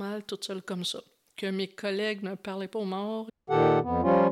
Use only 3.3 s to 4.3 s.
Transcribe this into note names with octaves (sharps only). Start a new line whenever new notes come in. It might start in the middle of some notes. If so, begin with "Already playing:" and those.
A#2 D#3 G4 A4 F#5
F2 B3
F3 G3 C#4 F4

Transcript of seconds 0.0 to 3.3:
mal toute seule comme ça que mes collègues ne parlaient pas aux morts.